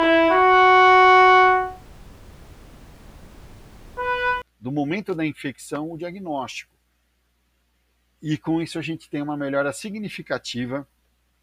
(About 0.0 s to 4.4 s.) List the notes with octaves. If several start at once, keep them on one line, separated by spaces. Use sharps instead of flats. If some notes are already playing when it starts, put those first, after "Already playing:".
Already playing: E4
F#4
B4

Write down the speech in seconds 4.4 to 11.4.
do momento da infecção o diagnóstico. E com isso a gente tem uma melhora significativa